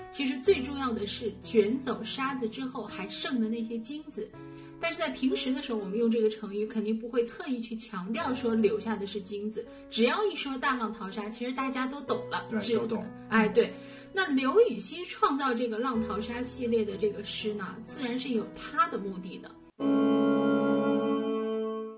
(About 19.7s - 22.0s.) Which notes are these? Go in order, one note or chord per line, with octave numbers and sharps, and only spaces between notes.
C#2 A3 C#4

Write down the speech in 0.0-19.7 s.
其实最重要的是卷走沙子之后还剩的那些金子。但是在平时的时候，我们用这个成语肯定不会特意去强调说留下的是金子。只要一说大浪淘沙，其实大家都懂了，对，都懂。哎，对。那刘禹锡创造这个浪淘沙系列的这个诗呢，自然是有他的目的的。